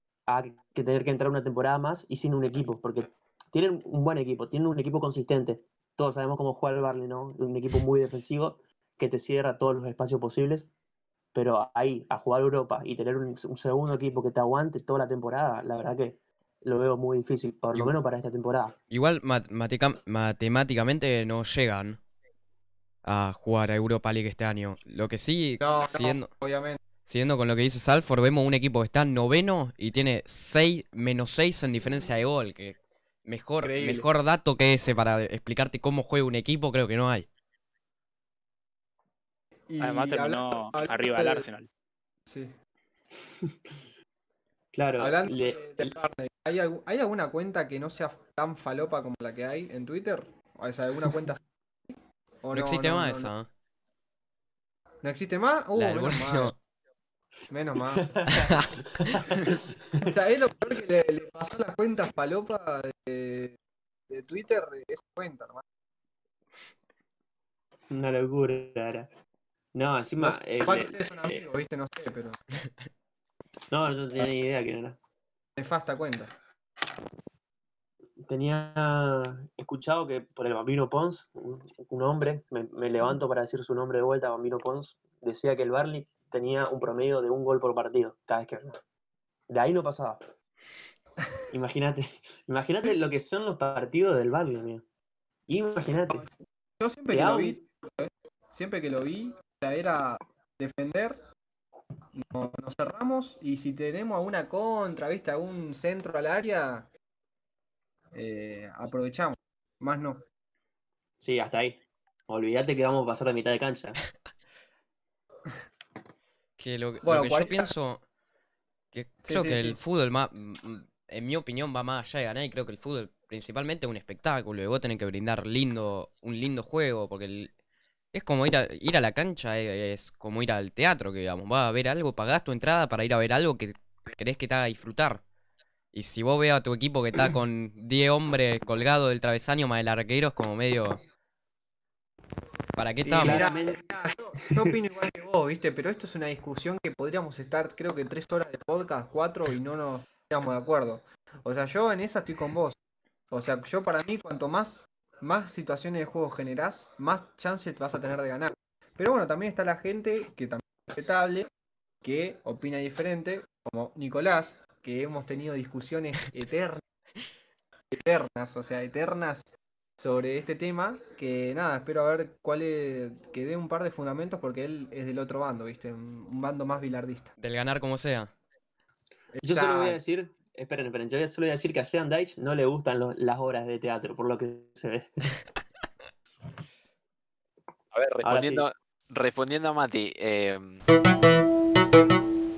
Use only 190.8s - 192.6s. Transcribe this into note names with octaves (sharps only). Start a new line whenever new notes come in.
E3
F#3
E3
F#3
E3
F#3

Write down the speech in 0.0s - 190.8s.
a que tener que entrar una temporada más y sin un equipo, porque tienen un buen equipo, tienen un equipo consistente. Todos sabemos cómo juega el Barley, ¿no? Un equipo muy defensivo que te cierra todos los espacios posibles. Pero ahí, a jugar Europa y tener un, un segundo equipo que te aguante toda la temporada, la verdad que lo veo muy difícil, por lo menos para esta temporada. Igual matemáticamente no llegan a jugar a Europa League este año. Lo que sí, No, no, siguiendo, obviamente. siguiendo con lo que dice Salford, vemos un equipo que está noveno y tiene 6, menos 6 en diferencia de gol. Que mejor, Increíble. mejor dato que ese para explicarte cómo juega un equipo, creo que no hay. Y Además terminó hablando- arriba del de- Arsenal. Sí. Claro, Hablando le- de- Barney, ¿hay, algu- ¿hay alguna cuenta que no sea tan falopa como la que hay en Twitter? O sea, ¿alguna cuenta No, existe no, más no, esa. no? ¿No existe más? Uh, menos Borneo. mal, menos mal. O sea, es lo peor que le, le pasó a la cuenta falopa de, de Twitter, esa cuenta, hermano. una locura. era. No, encima, No eh, ustedes son amigos, viste, no sé, pero no, no tenía ni idea quién era. nefasta cuenta. Tenía escuchado que por el Bambino Pons, un, un hombre, me, me levanto para decir su nombre de vuelta, Bambino Pons, decía que el Barley tenía un promedio de un gol por partido cada vez que. De ahí no pasaba. Imagínate, imagínate lo que son los partidos del barrio, amigo. Imagínate. Yo siempre que lo vi, siempre que lo vi, sea, era defender, no- nos cerramos y si tenemos alguna contra, viste, algún centro al área, eh, aprovechamos. Más no. Sí, hasta ahí. Olvídate que vamos a pasar de mitad de cancha. Que lo, lo Bueno, que yo 40 pienso, que creo sí, que sí. el fútbol más, mm, en mi opinión va más allá de ganar y creo que el fútbol principalmente es un espectáculo y vos tenés que brindar lindo, un lindo juego porque el- es como ir a, ir a la cancha, eh, es, como ir al teatro, que digamos, vas a ver algo, pagás tu entrada para ir a ver algo que querés que te haga disfrutar. Y si vos ves a tu equipo que está con 10 hombres colgados del travesaño más el arquero, es como medio... ¿Para qué estamos? mirá, Claramente. yo opino igual que vos, viste, pero esto es una discusión que podríamos estar, creo que tres horas de podcast, cuatro, y no nos estamos de acuerdo. O sea, yo en esa estoy con vos. O sea, yo para mí, cuanto más, más situaciones de juego generás, más chances vas a tener de ganar. Pero bueno, también está la gente que también es respetable, que opina diferente, como Nicolás, que hemos tenido discusiones eternas, eternas, o sea, eternas sobre este tema, que nada, espero a ver cuál es, que dé un par de fundamentos porque él es del otro bando, ¿viste? Un, un bando más bilardista. Del ganar como sea. Yo solo voy a decir, esperen, esperen, yo solo voy a decir que a Sean Deitch no le gustan los- las obras de teatro, por lo que se ve. A ver, respondiendo, respondiendo a Mati, eh,